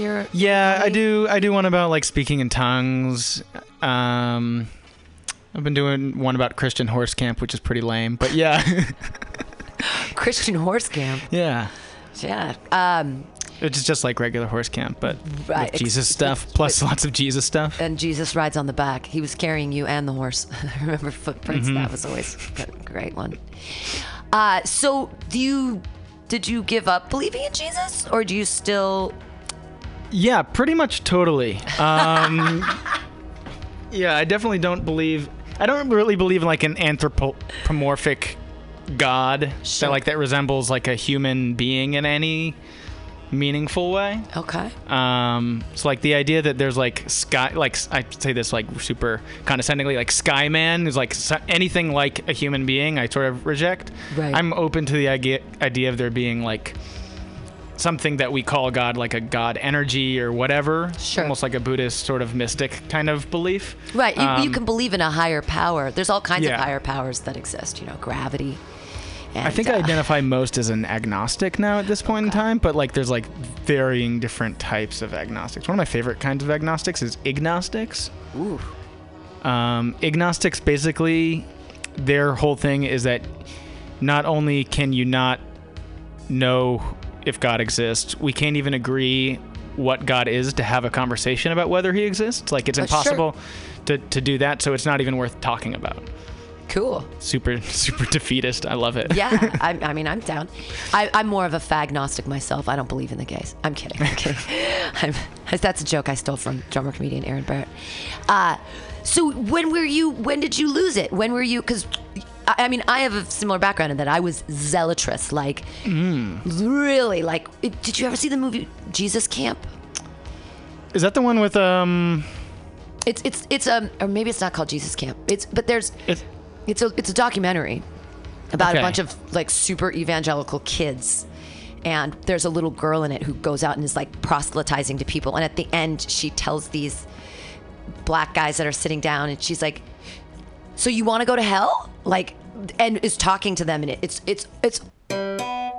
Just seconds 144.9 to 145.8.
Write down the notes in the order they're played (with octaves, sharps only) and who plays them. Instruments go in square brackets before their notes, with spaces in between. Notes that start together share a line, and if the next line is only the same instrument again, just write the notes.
[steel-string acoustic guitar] G3
B3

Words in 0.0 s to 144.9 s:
your? Yeah, I do. I do one about like speaking in tongues. Um, I've been doing one about Christian horse camp, which is pretty lame. But yeah, Christian horse camp. yeah, Yeah. Um, it's just like regular horse camp, but Right, with Jesus stuff plus lots of Jesus stuff. and Jesus rides on the back. He was carrying you and the horse. I remember footprints. Mm-hmm. That was always a great one. Uh, so do you? Did you give up believing in Jesus, or do you still? Yeah, pretty much totally. Um, yeah, I definitely don't believe. I don't really believe in like an anthropomorphic God Sure. that like that resembles like a human being in any meaningful way. Okay. Um, so like the idea that there's like sky, like I say this like super condescendingly, like Skyman is like anything like a human being, I sort of reject. Right. I'm open to the idea idea of there being like something that we call God, like a God energy or whatever. Sure. Almost like a Buddhist sort of mystic kind of belief. Right. You, you Um, can believe in a higher power. There's all kinds yeah. of higher powers that exist. You know, gravity. And, I think I uh, identify most as an agnostic now at this point in time, but like there's like varying different types of agnostics. One of my favorite kinds of agnostics is ignostics. Ooh. Um, ignostics basically, their whole thing is that not only can you not know if God exists, we can't even agree what God is to have a conversation about whether he exists. Like it's Uh, sure. impossible to, to do that, so it's not even worth talking about. Cool. Super, super defeatist. I love it. Yeah, I, I mean, I'm down. I, I'm more of a fagnostic myself. I don't believe in the gays. I'm kidding. I'm kidding. I'm, that's a joke I stole from drummer comedian Aaron Barrett. Uh, so when were you? When did you lose it? When were you? Because I, I mean, I have a similar background in that I was zealotrous. Like, really? Like, it, did you ever see the movie Jesus Camp? Is that the one with um? It's it's it's um or maybe it's not called Jesus Camp. It's but there's It's, It's a it's a documentary about Okay. a bunch of like super evangelical kids. And there's a little girl in it who goes out and is like proselytizing to people. And at the end, she tells these black guys that are sitting down, and she's like, "So you want to go to hell?" Like, and is talking to them, and it, it's it's it's